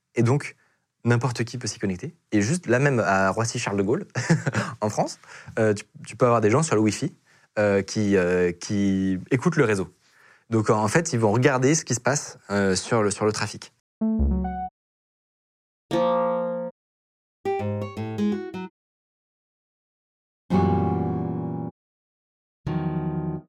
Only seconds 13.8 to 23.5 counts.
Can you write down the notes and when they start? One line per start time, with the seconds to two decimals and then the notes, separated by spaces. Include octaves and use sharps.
14.01 A3
14.19 C#2
14.31 F#3
14.44 F#5
15.91 F3 A#3
17.45 G4
17.59 G#2
17.81 C#5
17.97 A2
18.18 G#3
18.32 F#4
18.54 F#3
20.50 F#2 A#2 E3 G3 B3 F#4
22.67 E2 D#3 F3 F#3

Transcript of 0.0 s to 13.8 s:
et donc n'importe qui peut s'y connecter. Et juste là même à Roissy-Charles de Gaulle, en France, euh, tu, tu peux avoir des gens sur le Wi-Fi euh, qui, euh, qui écoutent le réseau. Donc en fait, ils vont regarder ce qui se passe euh, sur, le, sur le trafic.